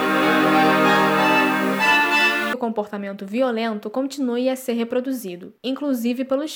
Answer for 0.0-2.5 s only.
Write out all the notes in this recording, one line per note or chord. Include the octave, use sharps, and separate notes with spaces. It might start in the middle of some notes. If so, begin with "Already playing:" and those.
Already playing: D#3 G3 C4 D#4
F#5 G#5
G5 A5
G#5 A#5
A5 B5
A3 D4 F4 A5 B5
A5 B5